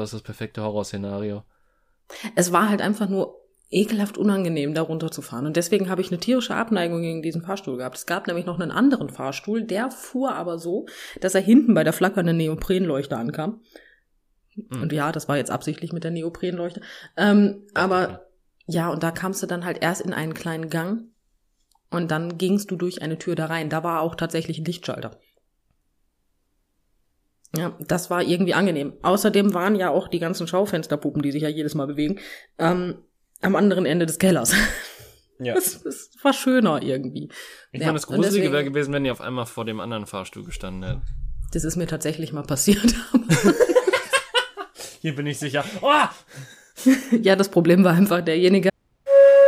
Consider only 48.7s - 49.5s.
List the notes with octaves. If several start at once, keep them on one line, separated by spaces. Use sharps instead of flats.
C#5